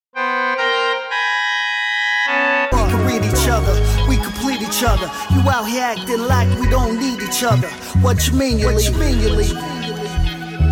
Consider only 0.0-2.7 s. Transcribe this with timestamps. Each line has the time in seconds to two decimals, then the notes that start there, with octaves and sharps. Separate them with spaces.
0.15 B3 C5 G5
0.58 A#4 C5 G5 A#5 F6 G6
1.11 G#5 B5 G6 A#6
2.26 B3 C#4 A5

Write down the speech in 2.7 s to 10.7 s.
can read each other, we complete each other. You out here acting like we don't need each other. What you mean you what you mean you leave?